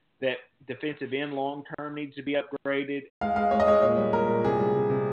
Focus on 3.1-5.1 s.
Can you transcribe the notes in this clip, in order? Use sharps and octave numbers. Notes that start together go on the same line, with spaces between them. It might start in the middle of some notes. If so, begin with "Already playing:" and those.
G#3 F5
G#3 F5
G#3 C#5
D#5
G#3 C#5
A#2 C#5
G3
A#2 A#4
A#2
C3 G#4
G3
C3
C3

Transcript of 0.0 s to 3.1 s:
that defensive end long term needs to be upgraded.